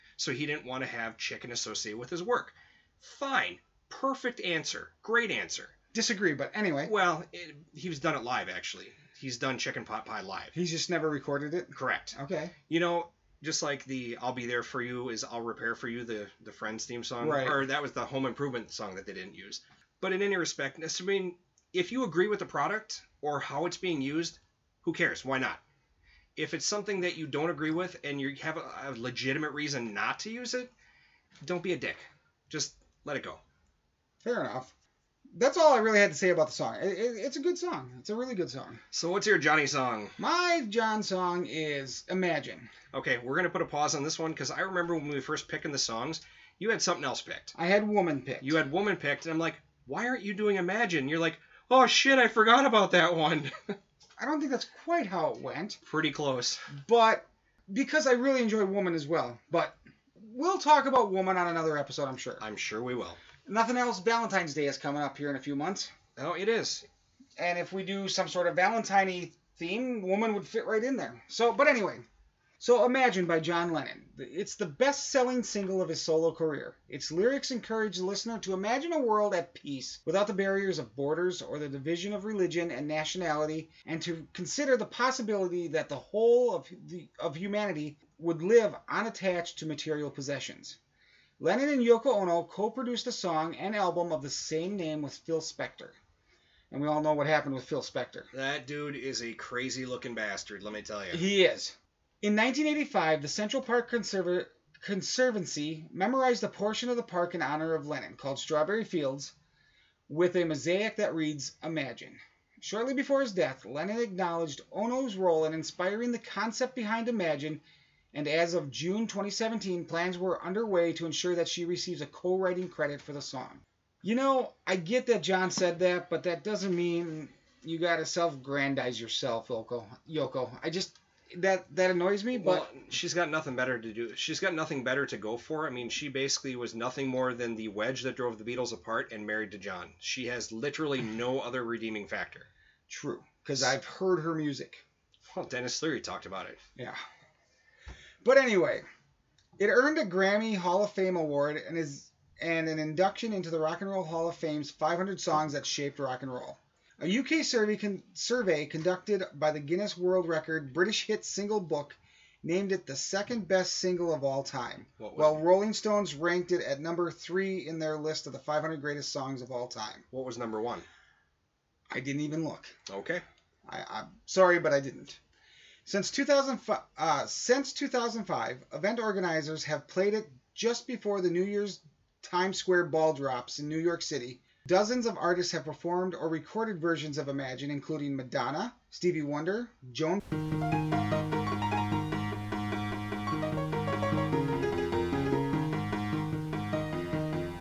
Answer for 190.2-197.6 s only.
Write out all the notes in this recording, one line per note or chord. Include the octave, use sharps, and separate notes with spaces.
D#3
D#3
F5
D#3 G#5
G#2 F5
D#3 D#5
G#2 A#4
C#6
G#2
A#5
G#2 G#5
A#5
D#3 A#5
G#2
G#2
G#2
G#2
G#2
G#2
C#6
D#3
D#5
D#3 C#5
G#2 A#4
C#5
G#2
C#5
D#3
C#5
C#3 A#4
A#4
F2
G#4
F2
G#4
F2 A#4
C#3 G#4
G#4
C#3 A#4
D#3
G#2
G#2
D#3
D#3
G#2
D#3 D#5
F2
D#3
F2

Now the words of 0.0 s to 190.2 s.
so he didn't want to have chicken associated with his work. Fine. Perfect answer. Great answer. Disagree, but anyway, Well, it, was done it live, actually. He's done chicken pot pie live. he's just never recorded it. Correct. Okay. You know, just like the "I'll be there for you" is "I'll repair for you" the the Friends theme song, Right. or that was the Home Improvement song that they didn't use. But in any respect, I mean, if you agree with the product or how it's being used, who cares? Why not? If it's something that you don't agree with and you have a, a legitimate reason not to use it, don't be a dick. Just let it go. Fair enough. That's all I really had to say about the song. It, it, it's a good song. It's a really good song. So, what's your Johnny song? My John song is Imagine. Okay, we're gonna put a pause on this one because I remember when we were first picking the songs, you had something else picked. I had Woman picked. You had woman picked, and I'm like, why aren't you doing Imagine? You're like, oh shit, I forgot about that one. I don't think that's quite how it went, Pretty close. but because I really enjoy Woman as well. But we'll talk about Woman on another episode, I'm sure. I'm sure we will. Nothing else. Valentine's Day is coming up here in a few months, Oh, it is. and if we do some sort of Valentine theme, Woman would fit right in there. So, but anyway. So Imagine by John Lennon. It's the best-selling single of his solo career. Its lyrics encourage the listener to imagine a world at peace without the barriers of borders or the division of religion and nationality and to consider the possibility that the whole of the of humanity would live unattached to material possessions. Lennon and Yoko Ono co-produced a song and album of the same name with Phil Spector. And we all know what happened with Phil Spector. That dude is a crazy looking bastard, let me tell you. He is. In 1985, the Central Park Conserva- Conservancy memorized a portion of the park in honor of Lennon called Strawberry Fields with a mosaic that reads Imagine. Shortly before his death, Lennon acknowledged Ono's role in inspiring the concept behind Imagine, and as of June 2017, plans were underway to ensure that she receives a co writing credit for the song. You know, I get that John said that, but that doesn't mean you gotta self-grandize yourself, Yoko. Yoko. I just that that annoys me, but Well, she's got nothing better to do. She's got nothing better to go for. I mean, she basically was nothing more than the wedge that drove the Beatles apart and married to John. She has literally no other redeeming factor. true because I've heard her music. Well, Denis Leary talked about it. Yeah. But anyway, it earned a Grammy Hall of Fame award and is and an induction into the Rock and Roll Hall of Fame's 500 songs that shaped rock and roll. A UK survey, con- survey conducted by the Guinness World Record British Hit Single Book named it the second best single of all time, while it? Rolling Stones ranked it at number three in their list of the 500 greatest songs of all time. What was number one? I didn't even look. Okay. I, I'm sorry, but I didn't. Since 2005, uh, since 2005, event organizers have played it just before the New Year's Times Square ball drops in New York City. Dozens of artists have performed or recorded versions of Imagine, including Madonna, Stevie Wonder, Joan